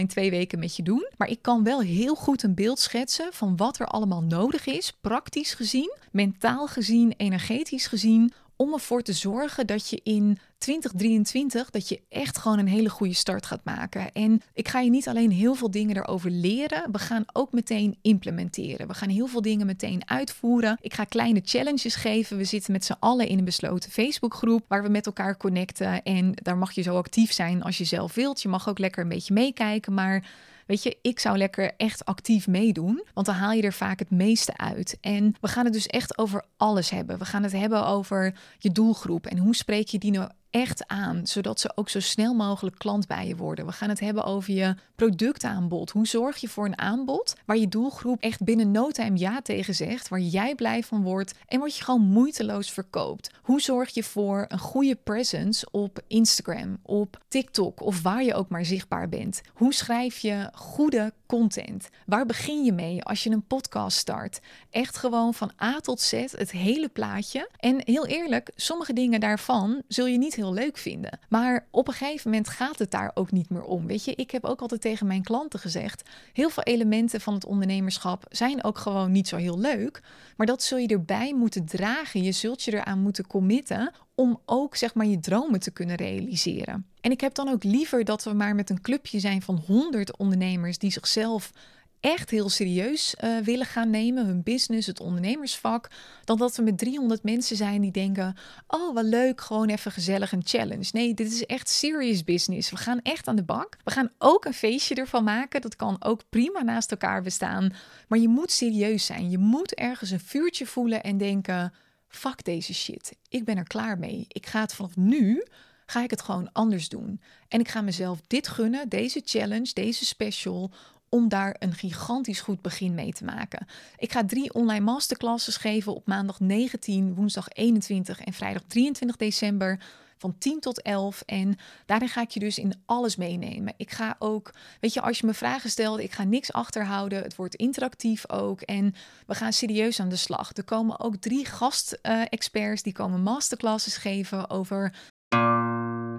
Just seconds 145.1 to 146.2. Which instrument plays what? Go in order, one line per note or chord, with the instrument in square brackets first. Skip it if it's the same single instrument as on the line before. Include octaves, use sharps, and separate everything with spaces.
[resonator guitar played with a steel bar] A#2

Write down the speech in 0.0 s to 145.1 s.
in twee weken met je doen, maar ik kan wel heel goed een beeld schetsen van wat er allemaal nodig is, praktisch gezien, mentaal gezien, energetisch gezien, om ervoor te zorgen dat je in 2023 dat je echt gewoon een hele goede start gaat maken. En ik ga je niet alleen heel veel dingen erover leren, we gaan ook meteen implementeren. We gaan heel veel dingen meteen uitvoeren. Ik ga kleine challenges geven. We zitten met z'n allen in een besloten Facebookgroep waar we met elkaar connecten en daar mag je zo actief zijn als je zelf wilt. Je mag ook lekker een beetje meekijken, maar Weet je, ik zou lekker echt actief meedoen, want dan haal je er vaak het meeste uit. En we gaan het dus echt over alles hebben. We gaan het hebben over je doelgroep en hoe spreek je die nou echt aan, zodat ze ook zo snel mogelijk klant bij je worden. We gaan het hebben over je productaanbod. Hoe zorg je voor een aanbod waar je doelgroep echt binnen no time ja tegen zegt, waar jij blij van wordt en wat je gewoon moeiteloos verkoopt? Hoe zorg je voor een goede presence op Instagram, op TikTok of waar je ook maar zichtbaar bent? Hoe schrijf je goede content? Waar begin je mee als je een podcast start? Echt gewoon van A tot Z het hele plaatje. En heel eerlijk, sommige dingen daarvan zul je niet heel leuk vinden. Maar op een gegeven moment gaat het daar ook niet meer om. Weet je, ik heb ook altijd tegen mijn klanten gezegd: heel veel elementen van het ondernemerschap zijn ook gewoon niet zo heel leuk. Maar dat zul je erbij moeten dragen. Je zult je eraan moeten committen om ook zeg maar je dromen te kunnen realiseren. En ik heb dan ook liever dat we maar met een clubje zijn van 100 ondernemers die zichzelf echt heel serieus uh, willen gaan nemen, hun business, het ondernemersvak, dan dat we met 300 mensen zijn die denken: oh, wat leuk, gewoon even gezellig een challenge. Nee, dit is echt serious business. We gaan echt aan de bak. We gaan ook een feestje ervan maken. Dat kan ook prima naast elkaar bestaan. Maar je moet serieus zijn. Je moet ergens een vuurtje voelen en denken: fuck deze shit. Ik ben er klaar mee. Ik ga het vanaf nu ga ik het gewoon anders doen. En ik ga mezelf dit gunnen, deze challenge, deze special, om daar een gigantisch goed begin mee te maken. Ik ga drie online masterclasses geven op maandag 19, woensdag 21 en vrijdag 23 december van 10 tot 11. En daarin ga ik je dus in alles meenemen. Ik ga ook, weet je, als je me vragen stelt, ik ga niks achterhouden. Het wordt interactief ook. En we gaan serieus aan de slag. Er komen ook drie gast-experts die komen masterclasses geven over